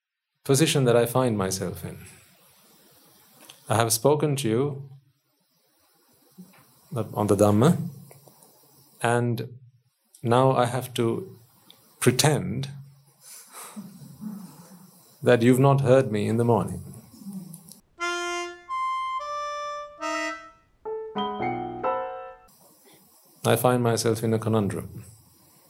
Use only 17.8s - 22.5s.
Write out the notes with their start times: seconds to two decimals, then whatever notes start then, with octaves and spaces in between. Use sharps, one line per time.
18.00 F4 F5
18.69 C6
19.20 D5
20.00 D#4 E5
20.85 A4
21.15 G#3 F#5 B5 D#6 G7
21.39 B1 F4 F#5 G5 C7 C#7
21.83 A#4 C5 F#5 A5 B5 E6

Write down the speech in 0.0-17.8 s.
position that I find myself in. I have spoken to you on the Dhamma, and now I have to pretend that you've not heard me in the morning.